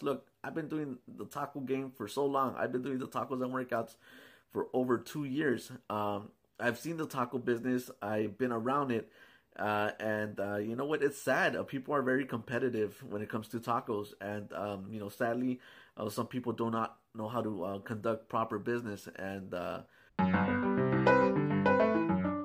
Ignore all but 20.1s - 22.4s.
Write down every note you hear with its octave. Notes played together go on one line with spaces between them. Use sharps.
F#2
G1
B3
G3
C3
C2
C4 B4
G3
D3
G2
C4 B4
A3
E3
F#2
D4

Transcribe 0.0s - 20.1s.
Look, I've been doing the taco game for so long. I've been doing the tacos and workouts for over two years. Um, I've seen the taco business. I've been around it. Uh, and uh, you know what? It's sad. Uh, people are very competitive when it comes to tacos, and um, you know, sadly, uh, some people do not know how to uh, conduct proper business. And uh,